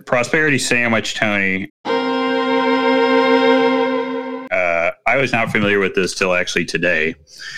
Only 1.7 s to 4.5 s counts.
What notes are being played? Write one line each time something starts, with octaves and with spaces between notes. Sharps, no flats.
C4 A#4 C5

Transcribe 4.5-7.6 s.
Uh, I was not familiar with this till actually today